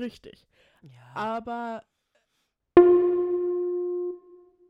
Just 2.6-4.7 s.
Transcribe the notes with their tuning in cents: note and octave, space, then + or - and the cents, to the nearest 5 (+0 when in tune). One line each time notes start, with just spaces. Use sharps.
F4 +30